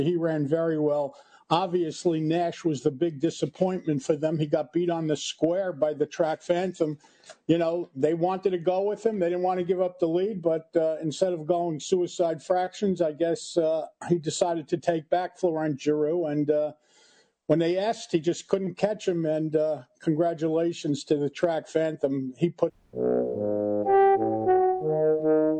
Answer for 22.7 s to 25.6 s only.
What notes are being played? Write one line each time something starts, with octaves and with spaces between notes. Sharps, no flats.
B1
G#2
G4
A2
F#4
D#3
D#3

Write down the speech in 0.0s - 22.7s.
he ran very well. Obviously, Nash was the big disappointment for them. He got beat on the square by the track phantom. You know, they wanted to go with him. They didn't want to give up the lead, but uh, instead of going suicide fractions, I guess uh, he decided to take back Florent Geroux. And uh, when they asked, he just couldn't catch him. And uh, congratulations to the track phantom. He put